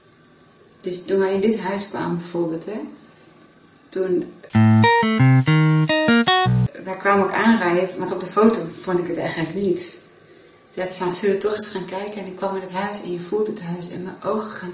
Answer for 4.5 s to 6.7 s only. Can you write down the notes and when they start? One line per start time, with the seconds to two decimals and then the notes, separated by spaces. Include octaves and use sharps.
4.55 A2
4.84 A#4
5.03 A3
5.20 C3
5.48 D#3
5.89 D#4
6.08 A#3
6.28 F#4
6.46 B1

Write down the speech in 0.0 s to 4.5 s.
Dus toen wij in dit huis kwamen bijvoorbeeld, hè, toen,